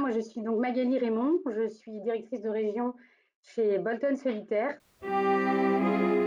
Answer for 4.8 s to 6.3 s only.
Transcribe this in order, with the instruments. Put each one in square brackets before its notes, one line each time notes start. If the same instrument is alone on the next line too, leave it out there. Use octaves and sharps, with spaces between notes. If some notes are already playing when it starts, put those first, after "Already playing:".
[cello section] G3 C4 E4 G4
F4 G#4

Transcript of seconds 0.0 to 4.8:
Moi, je suis donc Magali Raymond, je suis directrice de région chez Bolton Solitaire.